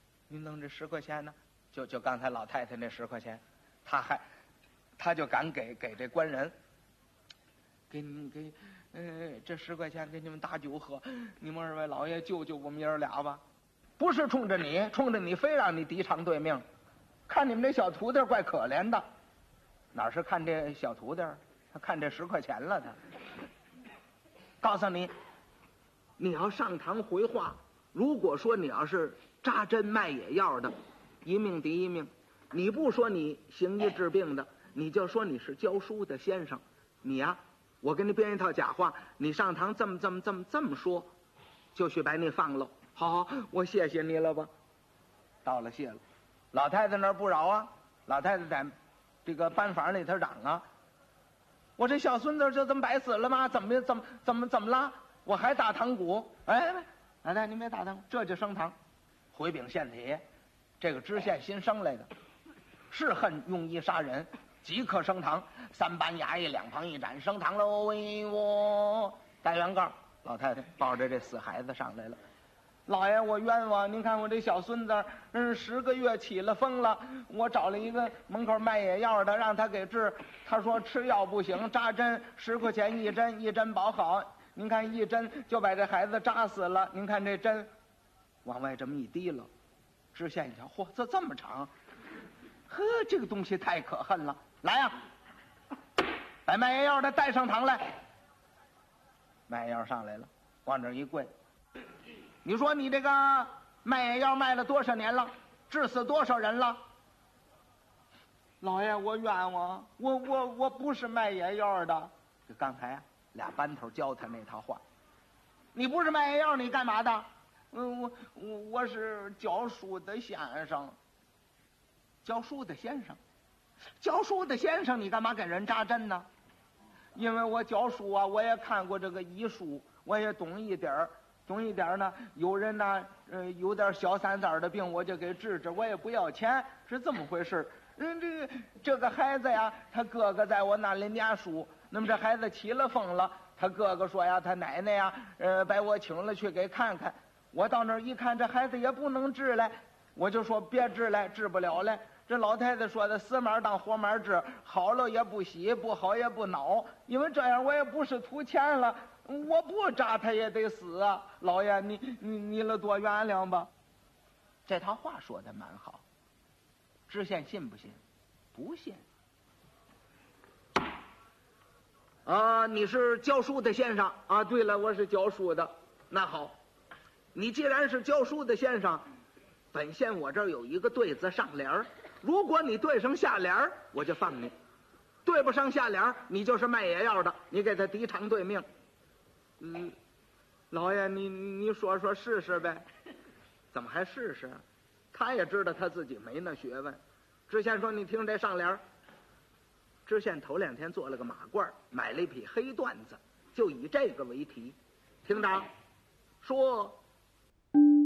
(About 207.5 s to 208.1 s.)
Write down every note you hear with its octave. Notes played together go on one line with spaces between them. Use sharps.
D4